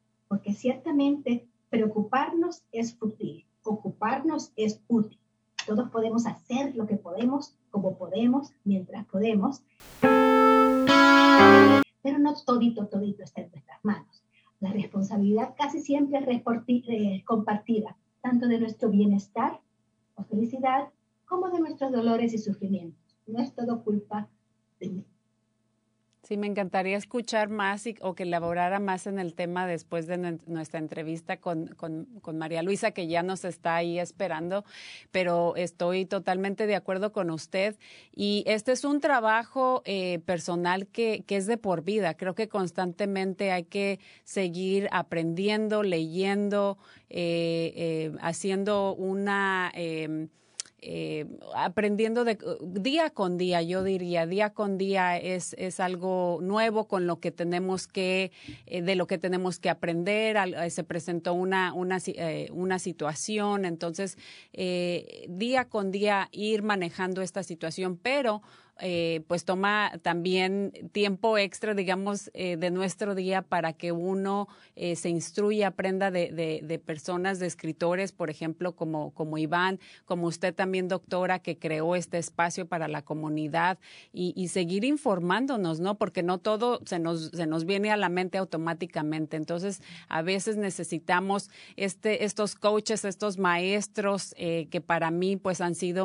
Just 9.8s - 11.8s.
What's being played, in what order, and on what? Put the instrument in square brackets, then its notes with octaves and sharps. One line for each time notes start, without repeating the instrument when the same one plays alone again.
[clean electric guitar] C4 G#5 [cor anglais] A4
[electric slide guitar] C#4 [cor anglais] E4
[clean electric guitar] G#2 G#3 G#4 [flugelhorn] G4